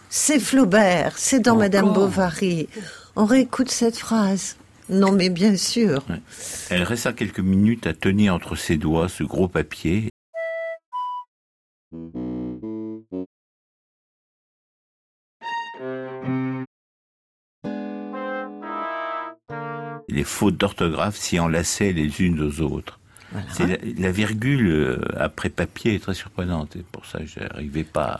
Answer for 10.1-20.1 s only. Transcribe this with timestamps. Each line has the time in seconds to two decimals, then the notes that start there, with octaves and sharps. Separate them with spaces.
10.34 E5
10.93 B5
11.92 E2
12.14 B1
12.62 A2
13.12 F#2
15.43 A#5
15.79 C3
16.21 C3
17.64 G#3 B3 D4
18.13 C4 C5
18.63 A#2 D#4 E4
19.50 D3 A#3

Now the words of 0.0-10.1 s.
C'est Flaubert, c'est dans Madame Bovary. On réécoute cette phrase. Non, mais bien sûr. Elle resta quelques minutes à tenir entre ses doigts ce gros papier.